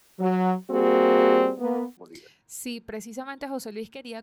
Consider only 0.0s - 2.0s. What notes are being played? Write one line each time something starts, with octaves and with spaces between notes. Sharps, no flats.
F#3
G3 A#3 C4 F#4 G#4
A#3 B3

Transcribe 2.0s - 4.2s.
bolívares. Sí, precisamente José Luis quería